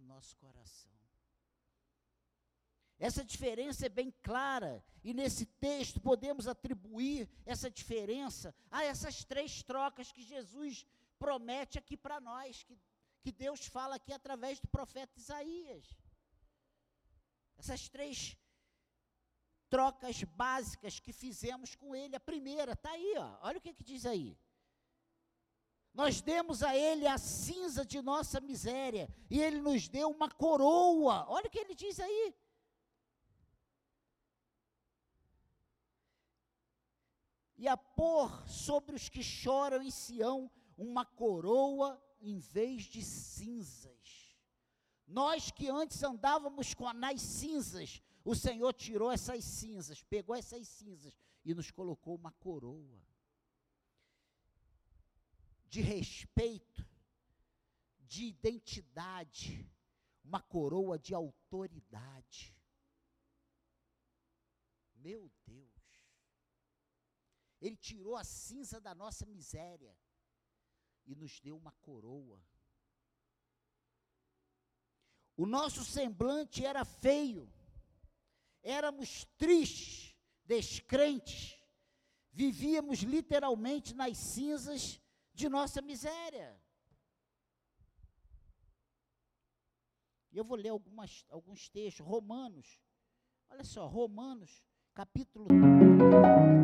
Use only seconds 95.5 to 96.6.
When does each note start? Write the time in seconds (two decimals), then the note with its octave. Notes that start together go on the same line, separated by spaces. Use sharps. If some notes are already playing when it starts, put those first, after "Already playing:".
Already playing: F#2
95.62 C#3
95.81 F#3
96.00 F#2 B4
96.11 B4 D#5
96.18 F#2
96.24 D#5 F#5
96.36 D#3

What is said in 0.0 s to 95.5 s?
no nosso coração. Essa diferença é bem clara, e nesse texto podemos atribuir essa diferença a essas três trocas que Jesus promete aqui para nós, que, que Deus fala aqui através do profeta Isaías. Essas três trocas básicas que fizemos com ele. A primeira, está aí, ó, olha o que, que diz aí. Nós demos a Ele a cinza de nossa miséria, e Ele nos deu uma coroa. Olha o que ele diz aí. E a pôr sobre os que choram em Sião uma coroa em vez de cinzas. Nós que antes andávamos com nas cinzas, o Senhor tirou essas cinzas, pegou essas cinzas e nos colocou uma coroa de respeito, de identidade, uma coroa de autoridade. Meu Deus. Ele tirou a cinza da nossa miséria e nos deu uma coroa. O nosso semblante era feio, éramos tristes, descrentes, vivíamos literalmente nas cinzas de nossa miséria. Eu vou ler algumas, alguns textos. Romanos, olha só, Romanos, capítulo